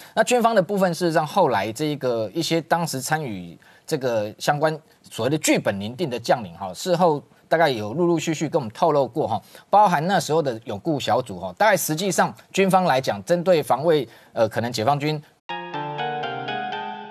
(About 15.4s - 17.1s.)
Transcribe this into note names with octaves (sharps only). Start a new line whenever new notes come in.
F3 G#5 A#5
D3 G5 A5
A#3 F#5 G#5
C3 F5 G5
G#3 F#5 G#5
G#3 G5 A5